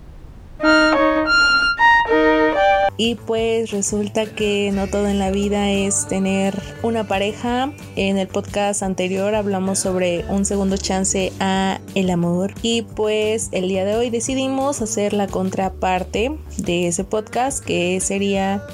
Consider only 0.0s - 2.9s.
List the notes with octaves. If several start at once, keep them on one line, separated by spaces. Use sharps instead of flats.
D#4 F6
D#4 C#5
F6
A#5
D#4 A#4
D5 G5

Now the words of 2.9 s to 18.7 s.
Y pues resulta que no todo en la vida es tener una pareja. En el podcast anterior hablamos sobre un segundo chance a el amor. Y pues el día de hoy decidimos hacer la contraparte de ese podcast que sería